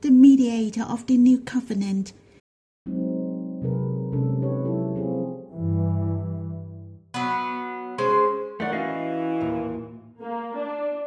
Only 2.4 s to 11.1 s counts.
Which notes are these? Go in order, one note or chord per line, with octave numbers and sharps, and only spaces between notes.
F#3 G#3 C4 D#4
C3 F#3 G#4 A#4 B4
C3 F3 G#3 C#4 D4 A4
C4 D#4 G4 B4 C#5
F3 F#3 E4 A4
F3 C4 F4 G#4
G2 E3
F#3 B3
G#3 C#4 C5
D#3 A3 C#5 D5 F#5
E3 C#4 F#4 D#5 F5
D#2 A#2
A#3
D4